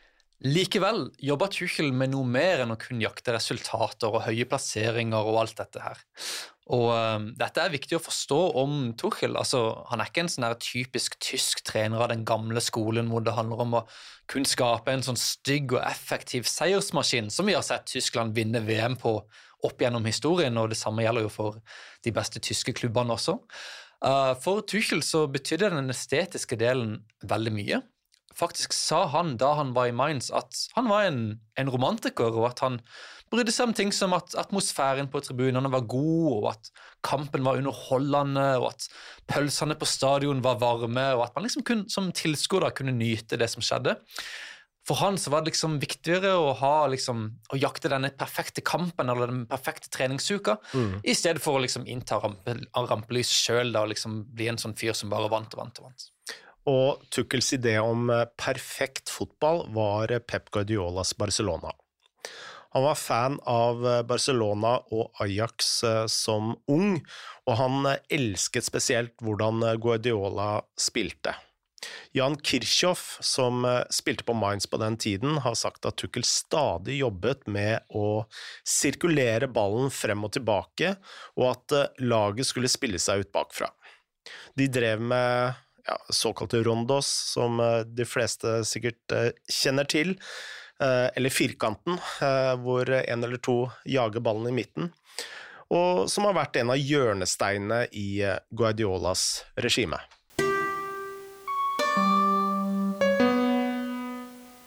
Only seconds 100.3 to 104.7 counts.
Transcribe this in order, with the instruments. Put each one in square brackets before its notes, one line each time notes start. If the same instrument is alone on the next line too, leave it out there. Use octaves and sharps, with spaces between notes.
[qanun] G4
[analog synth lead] C#6
[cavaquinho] D5
[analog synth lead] G3
[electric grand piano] C#5
B3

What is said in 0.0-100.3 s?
Likevel jobba Tuchel med noe mer enn å kun jakte resultater og høye plasseringer og alt dette her. Og um, Dette er viktig å forstå om Tuchel. Altså, han er ikke en sånn typisk tysk trener av den gamle skolen hvor det handler om å kun skape en sånn stygg og effektiv seiersmaskin, som vi har sett Tyskland vinne VM på opp gjennom historien, og det samme gjelder jo for de beste tyske klubbene også. Uh, for Tuchel så betydde den estetiske delen veldig mye. Faktisk sa han da han var i Mainz at han var en, en romantiker, og at han brydde seg om ting som at atmosfæren på tribunene var god, og at kampen var underholdende, og at pølsene på stadion var varme, og at man liksom kun, som tilskuer kunne nyte det som skjedde. For han så var det liksom viktigere å, ha, liksom, å jakte denne perfekte kampen eller den perfekte treningsuka, mm. i stedet for å liksom innta rampelys sjøl og liksom bli en sånn fyr som bare vant og vant og vant. Og Tuchels idé om eh, perfekt fotball var Pep Guardiolas Barcelona. Han var fan av eh, Barcelona og Ajax eh, som ung, og han elsket spesielt hvordan Guardiola spilte. Jan Kirchhoff, som spilte på Mainz på den tiden, har sagt at Tukkel stadig jobbet med å sirkulere ballen frem og tilbake, og at laget skulle spille seg ut bakfra. De drev med ja, såkalte rondos, som eh, de fleste sikkert eh, kjenner til, eh, eller firkanten, hvor en eller to jager ballen i midten, og som har vært en av hjørnesteinene i Guardiolas regime.